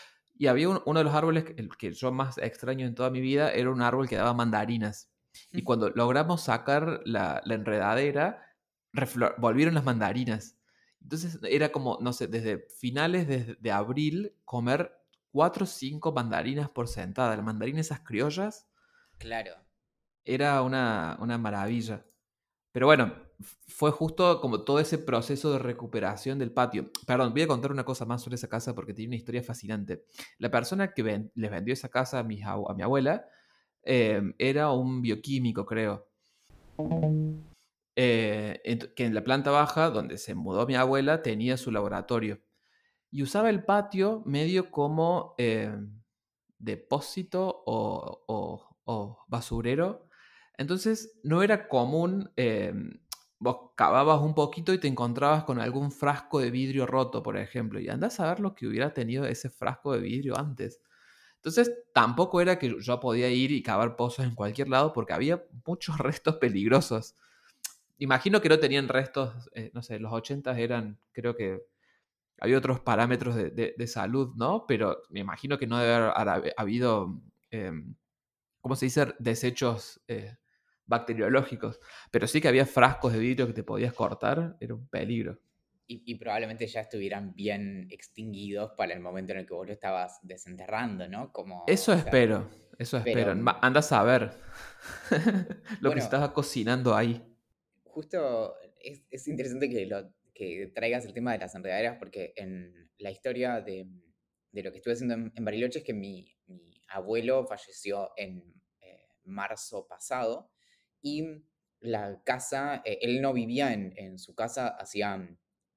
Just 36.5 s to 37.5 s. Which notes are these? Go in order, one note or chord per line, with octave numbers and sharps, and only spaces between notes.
D#3
E2
E3
E2
D#3